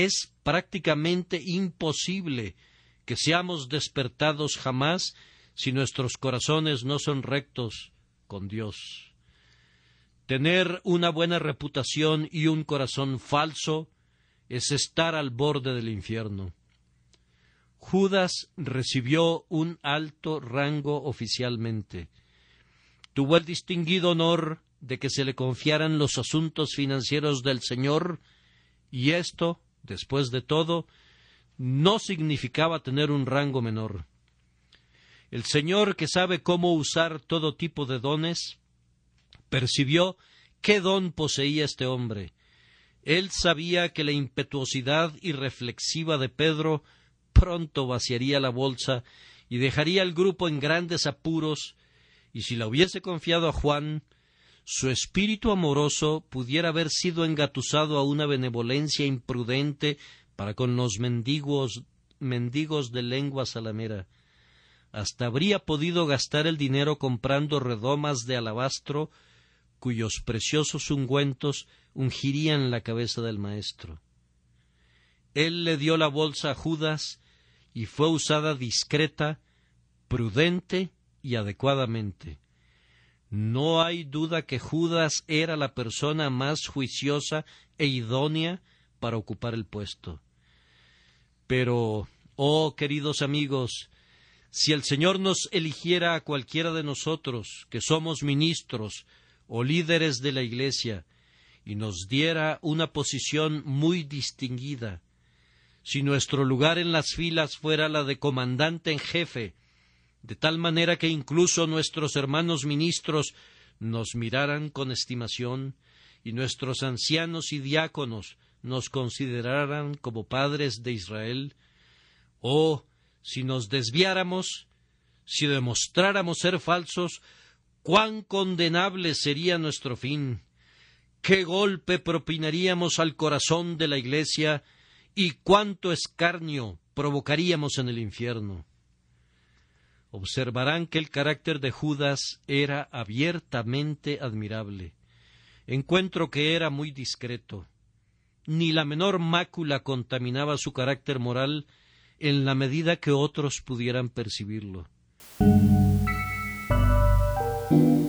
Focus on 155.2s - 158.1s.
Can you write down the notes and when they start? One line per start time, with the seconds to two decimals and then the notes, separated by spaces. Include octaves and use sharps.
155.40 A#1 G2 D3 G#3 F#5
156.07 E6 B6 C#7
156.70 G1 B2 D5 B5 E6 F#6
157.36 A#4 G5
157.71 D#3 B3 D4 F4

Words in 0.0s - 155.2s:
es prácticamente imposible que seamos despertados jamás si nuestros corazones no son rectos con Dios. Tener una buena reputación y un corazón falso es estar al borde del infierno. Judas recibió un alto rango oficialmente, tuvo el distinguido honor de que se le confiaran los asuntos financieros del Señor, y esto, después de todo, no significaba tener un rango menor. El Señor, que sabe cómo usar todo tipo de dones, percibió qué don poseía este hombre. Él sabía que la impetuosidad irreflexiva de Pedro pronto vaciaría la bolsa y dejaría al grupo en grandes apuros y si la hubiese confiado a Juan, su espíritu amoroso pudiera haber sido engatusado a una benevolencia imprudente para con los mendigos, mendigos de lengua salamera. Hasta habría podido gastar el dinero comprando redomas de alabastro cuyos preciosos ungüentos ungirían la cabeza del maestro. Él le dio la bolsa a Judas y fue usada discreta, prudente y adecuadamente. No hay duda que Judas era la persona más juiciosa e idónea para ocupar el puesto. Pero, oh queridos amigos, si el Señor nos eligiera a cualquiera de nosotros, que somos ministros o líderes de la Iglesia, y nos diera una posición muy distinguida, si nuestro lugar en las filas fuera la de comandante en jefe, de tal manera que incluso nuestros hermanos ministros nos miraran con estimación y nuestros ancianos y diáconos nos consideraran como padres de Israel, o si nos desviáramos, Si demostráramos ser falsos, cuán condenable sería nuestro fin. Qué golpe propinaríamos al corazón de la Iglesia y cuánto escarnio provocaríamos en el infierno. Observarán que el carácter de Judas era abiertamente admirable. Encuentro que era muy discreto. Ni la menor mácula contaminaba su carácter moral en la medida que otros pudieran percibirlo.